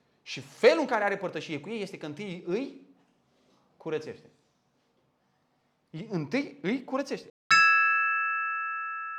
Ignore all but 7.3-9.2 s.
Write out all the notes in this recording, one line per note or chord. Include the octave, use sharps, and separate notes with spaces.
E6 G#6 A6 C#7 E7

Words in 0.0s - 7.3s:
Și felul în care are părtășie cu ei este că întâi îi curățește. Întâi îi curățește.